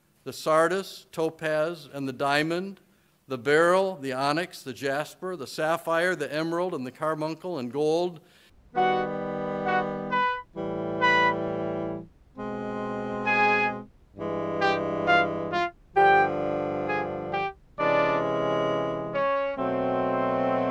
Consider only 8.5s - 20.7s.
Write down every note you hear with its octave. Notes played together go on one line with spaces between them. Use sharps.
D#3 G3 B3 F#4 F#5
F#4 F#5
B4 B5
A2 E3 G3
B4 B5
B2 G#3 C4
G#4 G#5
G2 E3 G#3
G4 G5
F4 F5
F4 F5
G2 D3 F3 G4 G5
G#4 G#5
G4 G5
C3 E3 G#3 C#4 D4 D5
C#4 C#5
B2 F#3 A3 C4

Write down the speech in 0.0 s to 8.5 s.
the sardius, topaz, and the diamond, the beryl, the onyx, the jasper, the sapphire, the emerald, and the carbuncle, and gold.